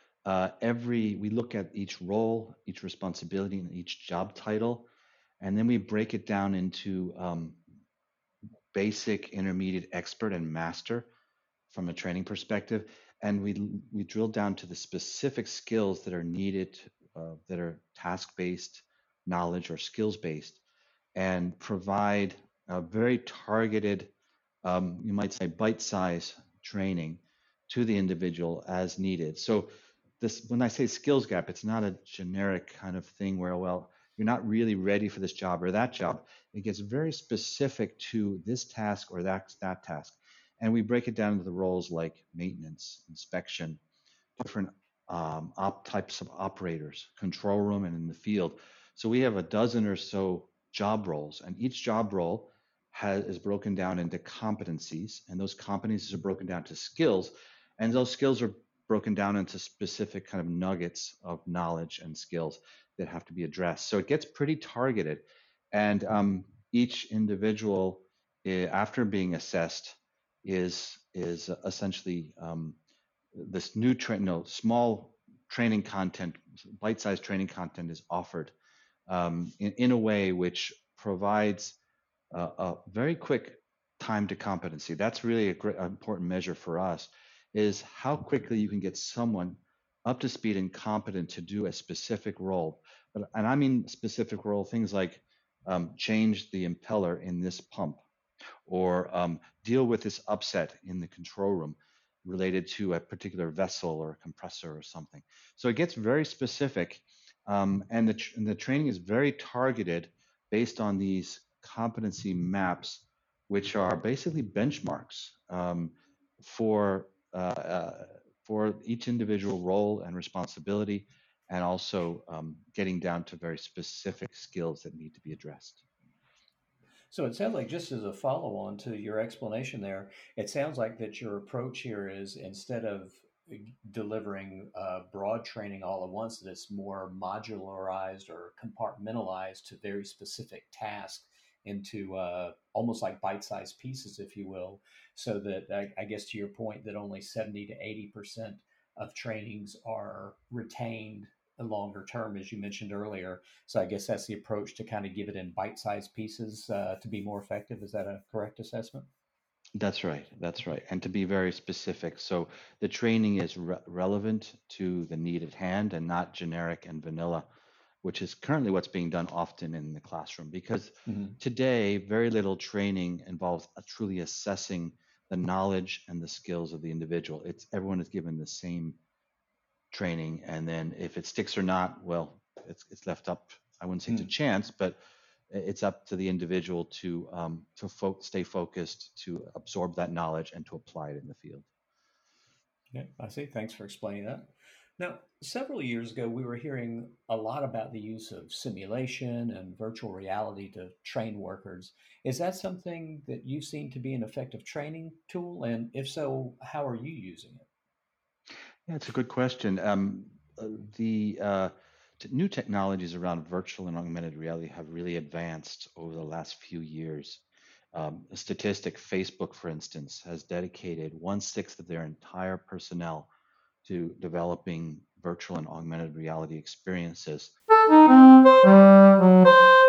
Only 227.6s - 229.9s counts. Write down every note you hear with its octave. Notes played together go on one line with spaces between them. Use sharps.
A4
D#4
C4
C5
G3
F#3
C5